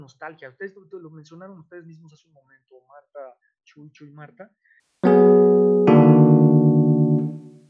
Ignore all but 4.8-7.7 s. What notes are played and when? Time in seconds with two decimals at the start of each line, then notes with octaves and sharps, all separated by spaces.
5.04 F#3 B3 G#4
5.87 D3 D#3 A#3 D4 F#4